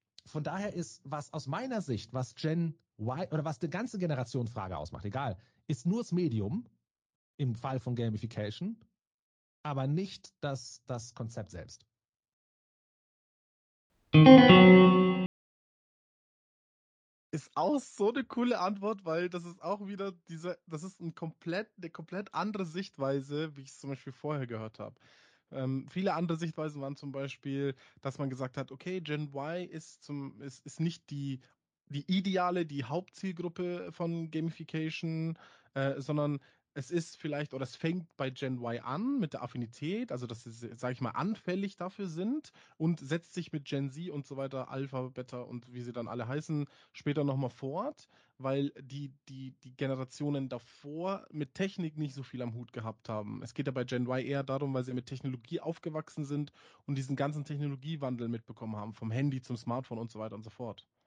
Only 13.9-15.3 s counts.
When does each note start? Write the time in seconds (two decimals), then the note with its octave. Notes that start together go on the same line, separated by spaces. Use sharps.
14.14 D#3
14.26 C4
14.38 B3
14.49 F#3